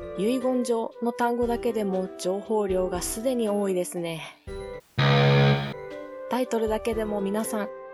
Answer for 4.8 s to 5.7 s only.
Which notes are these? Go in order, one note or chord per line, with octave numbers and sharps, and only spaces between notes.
C#2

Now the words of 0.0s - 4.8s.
遺言状の単語だけでも情報量がすでに多いですね。